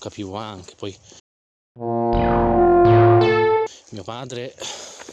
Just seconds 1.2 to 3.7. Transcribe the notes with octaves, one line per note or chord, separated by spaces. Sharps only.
A#2
F1
F4
A2
A4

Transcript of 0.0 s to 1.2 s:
capivo anche. Poi